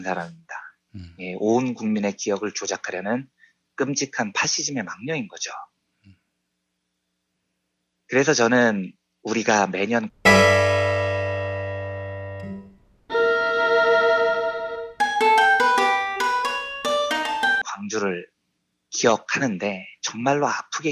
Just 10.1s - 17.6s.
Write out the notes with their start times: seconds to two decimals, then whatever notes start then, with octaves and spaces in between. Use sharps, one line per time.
10.25 G2 A4 E5 G#5 B5 D6
13.10 A#4 E5
15.00 G#5
15.21 A4
15.38 G5
15.60 B4
15.78 G4
16.20 B4
16.45 C#5
16.85 D5
17.11 D#4
17.25 A5
17.43 G5